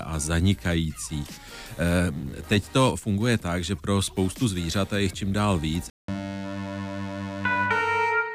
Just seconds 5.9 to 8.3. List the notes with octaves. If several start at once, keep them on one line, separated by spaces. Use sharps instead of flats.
G2
B4
A4 A#4